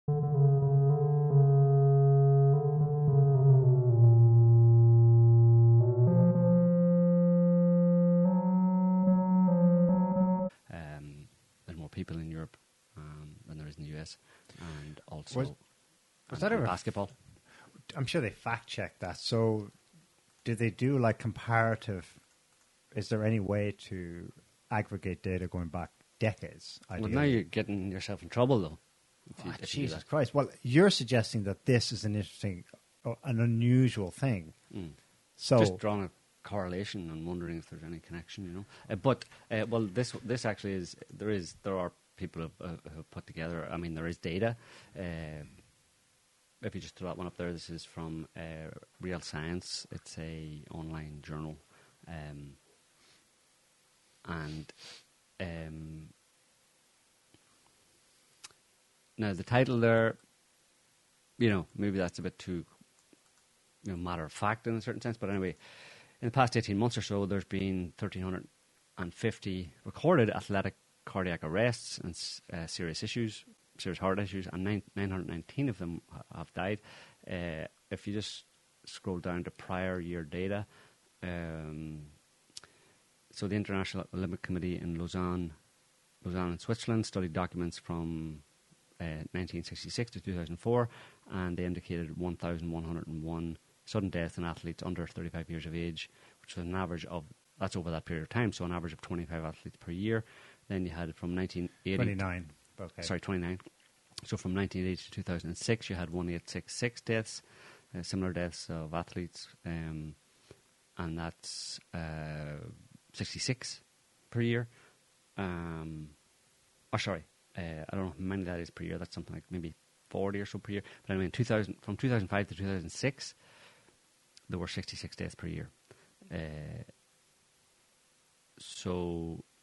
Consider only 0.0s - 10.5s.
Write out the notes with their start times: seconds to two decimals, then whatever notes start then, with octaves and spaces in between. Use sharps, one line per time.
0.08 D3
0.23 D3
0.35 C#3
0.62 C#3
0.90 D3
1.30 C#3
2.53 D3
2.81 D3
3.08 C#3
3.35 C3
3.42 C#3
3.49 C3
3.62 B2
3.90 A#2
5.80 B2
6.07 F3
6.35 F3
8.25 F#3
9.07 F#3
9.48 F3
9.89 F#3
10.16 F#3